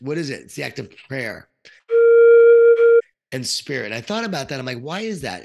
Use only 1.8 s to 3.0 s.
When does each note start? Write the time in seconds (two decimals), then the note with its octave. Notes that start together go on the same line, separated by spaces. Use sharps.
1.90 A#4
2.76 A#4